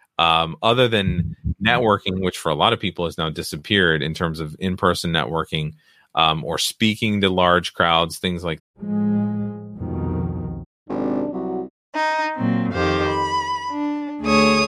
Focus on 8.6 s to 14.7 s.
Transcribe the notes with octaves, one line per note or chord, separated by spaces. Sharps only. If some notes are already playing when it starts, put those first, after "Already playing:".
A2 F3 G#3
C2 F2 B2 D#3 F3
G#1 F#2 C3 D4
C2 F#3 F#4
D#4
A#2 F#3 C4
F2 D#3 G4 C5 F5
B5
D4
D2 A3 G#4 C#5 D#6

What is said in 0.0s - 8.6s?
um, other than networking, which for a lot of people has now disappeared in terms of in person networking um, or speaking to large crowds, things like